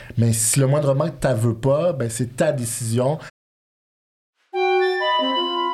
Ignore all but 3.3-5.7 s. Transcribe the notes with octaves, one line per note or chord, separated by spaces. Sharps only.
F#4 G5
A6
D#5 B5
C4 B5
F4